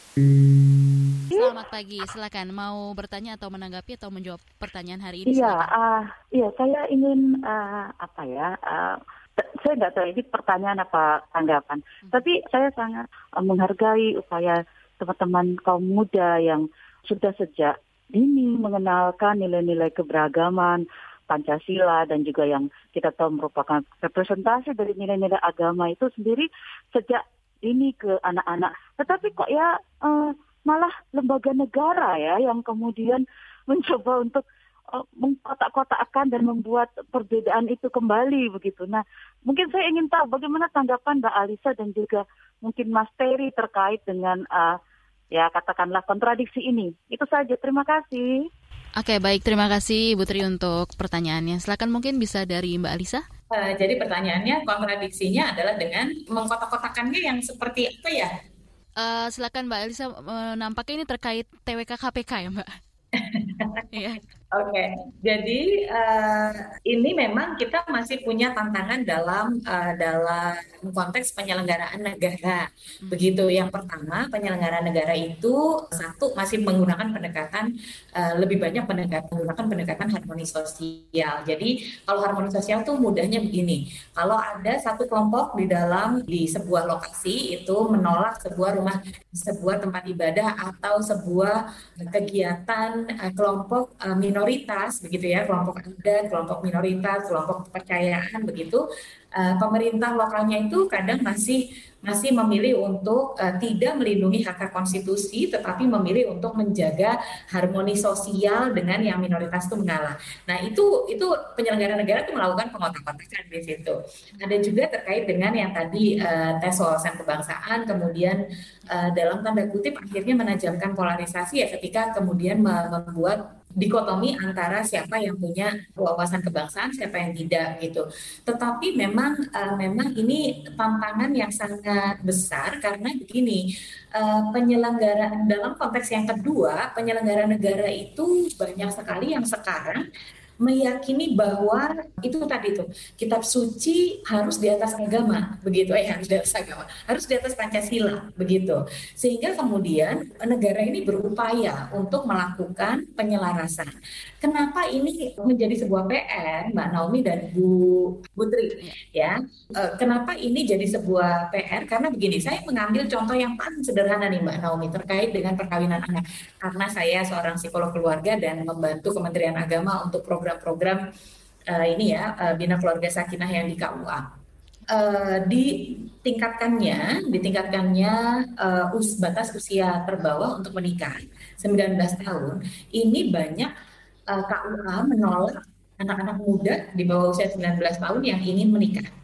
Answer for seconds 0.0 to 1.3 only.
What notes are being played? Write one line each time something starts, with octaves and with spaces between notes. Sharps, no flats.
C#3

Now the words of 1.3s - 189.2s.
Selamat pagi. Silakan mau bertanya atau menanggapi atau menjawab pertanyaan hari ini? Iya, uh, iya saya ingin uh, apa ya? Uh, saya nggak tahu ini pertanyaan apa tanggapan. Hmm. Tapi saya sangat menghargai upaya teman-teman kaum muda yang sudah sejak dini mengenalkan nilai-nilai keberagaman Pancasila dan juga yang kita tahu merupakan representasi dari nilai-nilai agama itu sendiri sejak ini ke anak-anak. Tetapi kok ya uh, malah lembaga negara ya yang kemudian mencoba untuk uh, mengkotak-kotakkan dan membuat perbedaan itu kembali begitu. Nah, mungkin saya ingin tahu bagaimana tanggapan Mbak Alisa dan juga mungkin Mas Terry terkait dengan uh, ya katakanlah kontradiksi ini. Itu saja. Terima kasih. Oke, baik. Terima kasih Bu Tri untuk pertanyaannya. Silakan mungkin bisa dari Mbak Alisa. Uh, jadi pertanyaannya kontradiksinya adalah dengan mengkotak-kotakannya yang seperti apa ya? Uh, silakan Mbak Elisa, uh, nampaknya ini terkait TWK KPK ya Mbak? Iya. Oke, okay. jadi uh, ini memang kita masih punya tantangan dalam uh, dalam konteks penyelenggaraan negara. Begitu. Yang pertama, penyelenggaraan negara itu satu masih menggunakan pendekatan uh, lebih banyak pendekatan menggunakan pendekatan harmoni sosial. Jadi kalau harmoni sosial tuh mudahnya begini. Kalau ada satu kelompok di dalam di sebuah lokasi itu menolak sebuah rumah sebuah tempat ibadah atau sebuah kegiatan uh, kelompok uh, begitu ya kelompok adat kelompok minoritas kelompok kepercayaan begitu uh, pemerintah lokalnya itu kadang masih masih memilih untuk uh, tidak melindungi hak hak konstitusi tetapi memilih untuk menjaga harmoni sosial dengan yang minoritas itu mengalah. Nah, itu itu penyelenggara negara itu melakukan pengotak-kotakan di situ. Ada juga terkait dengan yang tadi uh, tes wawasan kebangsaan kemudian uh, dalam tanda kutip akhirnya menajamkan polarisasi ya ketika kemudian membuat dikotomi antara siapa yang punya wawasan kebangsaan, siapa yang tidak gitu. Tetapi memang uh, memang ini tantangan yang sangat besar karena begini uh, penyelenggara dalam konteks yang kedua penyelenggara negara itu banyak sekali yang sekarang meyakini bahwa itu tadi tuh kitab suci harus di atas agama begitu. Eh harus di atas agama harus di atas pancasila begitu. Sehingga kemudian negara ini berupaya untuk melakukan penyelarasan. Kenapa ini menjadi sebuah PR Mbak Naomi dan Bu Putri ya? E, kenapa ini jadi sebuah PR karena begini saya mengambil contoh yang paling sederhana nih Mbak Naomi terkait dengan perkawinan anak. Karena saya seorang psikolog keluarga dan membantu Kementerian Agama untuk program program-program uh, ini ya uh, bina keluarga sakinah yang di KUA. Uh, ditingkatkannya, ditingkatkannya uh, us, batas usia terbawah untuk menikah 19 tahun. Ini banyak uh, KUA menolak anak-anak muda di bawah usia 19 tahun yang ingin menikah.